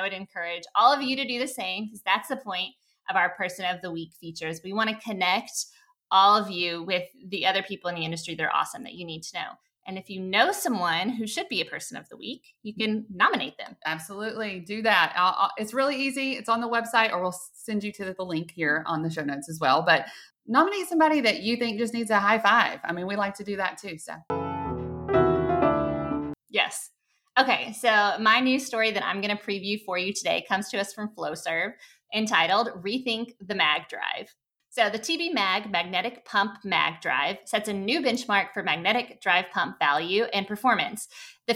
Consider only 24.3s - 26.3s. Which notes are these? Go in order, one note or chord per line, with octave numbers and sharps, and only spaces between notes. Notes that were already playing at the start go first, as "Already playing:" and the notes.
Already playing: F#2 C#3 E3 A4 B4
E2 B2
G4
E2 C3 D#3 E4 F#4
F#4
F4
D2 D3 D4 E4
D3